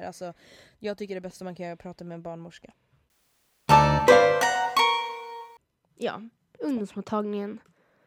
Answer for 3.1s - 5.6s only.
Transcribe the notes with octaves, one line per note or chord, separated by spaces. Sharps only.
D2 D#4 A4 D5 A5
B4 C5 D5 F5
F#5 A#5
A#4 C#6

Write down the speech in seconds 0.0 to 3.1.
Alltså, jag tycker det bästa man kan göra är att prata med en barnmorska.